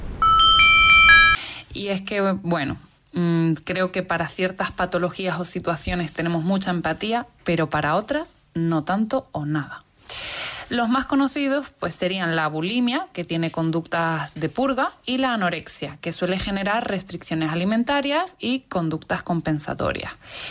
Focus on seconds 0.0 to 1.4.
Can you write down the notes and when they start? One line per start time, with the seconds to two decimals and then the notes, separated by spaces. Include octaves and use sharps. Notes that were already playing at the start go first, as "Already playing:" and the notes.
0.22 E6
0.39 G7
0.59 D7
0.90 D7
1.09 G#6